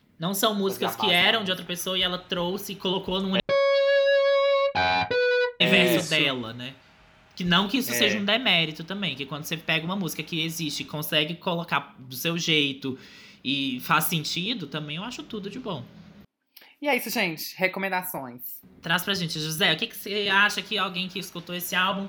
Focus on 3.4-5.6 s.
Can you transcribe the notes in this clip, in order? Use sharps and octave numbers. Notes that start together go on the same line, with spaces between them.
C#5
F#5 G#5
B4